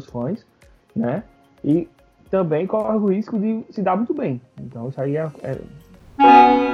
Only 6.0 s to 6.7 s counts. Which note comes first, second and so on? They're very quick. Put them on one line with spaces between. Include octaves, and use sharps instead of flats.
C#4 B2 B3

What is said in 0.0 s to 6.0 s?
fãs, né? E também corre o risco de se dar muito bem. Então, isso aí é, é-